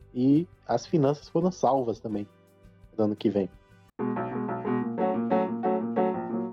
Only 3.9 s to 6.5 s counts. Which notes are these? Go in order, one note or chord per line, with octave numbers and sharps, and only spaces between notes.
B2 G#3
B1
B2 G#3
B1
B2 G#3
A#2
F#3 A3 C#4 F#4
A#2
F#3 A3 C#4 F#4
A#2
F#3 A3 C#4 F#4
A#2
F#3 A3 C#4 F#4
A#1
A#2 F#3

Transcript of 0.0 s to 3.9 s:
E as finanças foram salvas também no ano que vem.